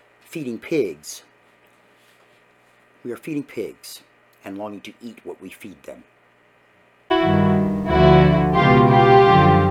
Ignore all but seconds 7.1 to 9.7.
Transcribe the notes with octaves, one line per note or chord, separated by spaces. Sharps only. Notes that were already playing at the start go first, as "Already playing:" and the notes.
Already playing: E4 F#4
G2 D#3
D2 D3 F3 E4 F#4
C#2 B2 F4 G4
F4 G4
F#2 D3 F3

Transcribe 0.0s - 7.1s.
feeding pigs. We are feeding pigs and longing to eat what we feed them.